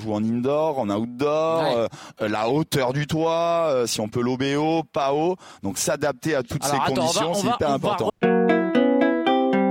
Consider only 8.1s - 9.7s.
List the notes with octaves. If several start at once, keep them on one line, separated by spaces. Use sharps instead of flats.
F#3 A#3
E4
B3 C#4
E4
C4 G4
G3